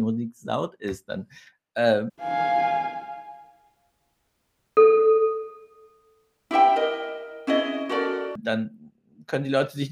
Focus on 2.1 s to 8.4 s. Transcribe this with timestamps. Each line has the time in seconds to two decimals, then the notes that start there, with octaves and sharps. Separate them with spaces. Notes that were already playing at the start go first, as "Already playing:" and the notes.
2.21 F5 G#5
4.77 A4
6.51 E4 G4 E5 G5
6.76 A#4 D#5
7.47 C#4 E4 G#4 D#5
7.89 F#4 A4 A#4 D5